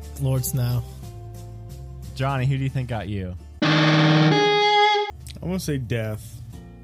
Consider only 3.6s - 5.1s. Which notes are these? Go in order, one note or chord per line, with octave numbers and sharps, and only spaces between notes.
D#3 D4
G#4